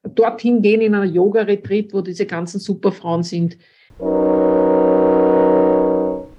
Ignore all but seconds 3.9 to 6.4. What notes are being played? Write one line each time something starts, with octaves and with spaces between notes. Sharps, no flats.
F#3 C#4 D#4 A#4 B4 C#5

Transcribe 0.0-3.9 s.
Dorthin gehen in einer Yoga-Retreat, wo diese ganzen Superfrauen sind,